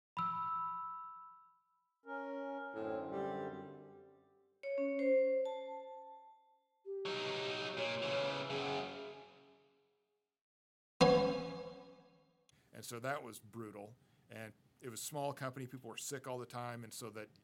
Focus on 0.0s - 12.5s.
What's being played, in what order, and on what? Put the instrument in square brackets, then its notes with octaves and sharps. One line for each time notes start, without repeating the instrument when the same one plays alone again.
[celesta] B5 E6
[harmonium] C#4 A#4
[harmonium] F#2 D3 C4 [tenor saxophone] A2
[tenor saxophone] G3
[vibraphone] C#5
C#4
C5
A5
[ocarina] G4
[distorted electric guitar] F#3 D#4
[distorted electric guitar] A#2 [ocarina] C#5
[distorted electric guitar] C#3 E3
[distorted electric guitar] F#2 C#3 [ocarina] G#4
[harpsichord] B3 C#4 G#5